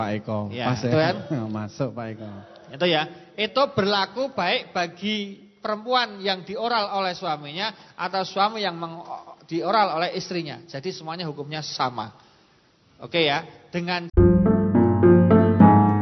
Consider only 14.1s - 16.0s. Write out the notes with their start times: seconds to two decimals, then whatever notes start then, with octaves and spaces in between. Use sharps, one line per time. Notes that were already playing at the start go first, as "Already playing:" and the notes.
14.17 G2 F3
14.46 A3
14.75 A#2
15.03 F3
15.30 A3
15.60 G#2